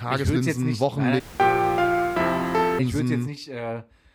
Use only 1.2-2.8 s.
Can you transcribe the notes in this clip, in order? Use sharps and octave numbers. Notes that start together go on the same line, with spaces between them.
A#2 F3 G4 G5
F4 F5
F2 C3 F3 E4 E5
A4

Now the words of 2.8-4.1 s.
Nein, ich würde jetzt nicht, äh,